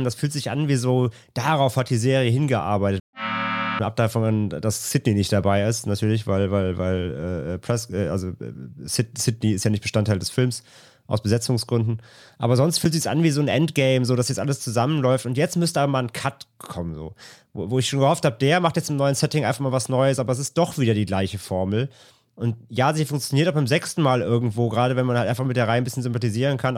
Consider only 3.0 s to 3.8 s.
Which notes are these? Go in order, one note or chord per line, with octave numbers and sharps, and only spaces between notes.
A2 F#3 A3 C4